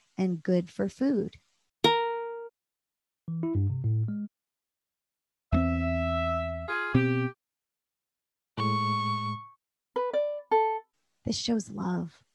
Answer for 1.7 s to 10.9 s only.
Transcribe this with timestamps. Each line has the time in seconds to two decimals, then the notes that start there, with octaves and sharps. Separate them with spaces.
1.84 A#4
3.28 E3
3.43 E4
3.55 G2
3.70 C3
3.84 A2
4.08 G#3
5.52 E2 A#3 C4 E5
6.68 F4 G#4
6.94 B2 C4 G4
8.58 A2 G#3 C#6
9.96 B4
10.13 D5
10.51 A4